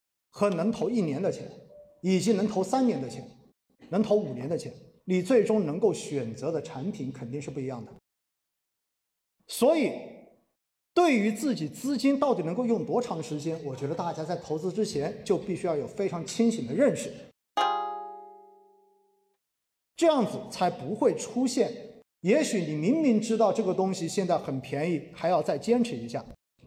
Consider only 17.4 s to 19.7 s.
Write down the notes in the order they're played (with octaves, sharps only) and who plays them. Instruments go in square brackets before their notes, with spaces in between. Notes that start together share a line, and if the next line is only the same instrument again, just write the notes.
[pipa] G3 F4 G#4